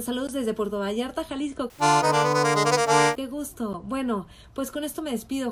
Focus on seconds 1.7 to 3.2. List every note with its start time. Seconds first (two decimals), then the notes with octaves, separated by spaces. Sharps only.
1.80 D3 D4 F4
2.02 D3 B3 D#4
2.13 A#3 D4
2.23 B3
2.34 B3
2.44 A#3
2.55 G#3
2.65 A#3
2.71 B3
2.77 A#3
2.87 D3 A#3 D4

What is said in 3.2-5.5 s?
Qué gusto. Bueno, pues con esto me despido.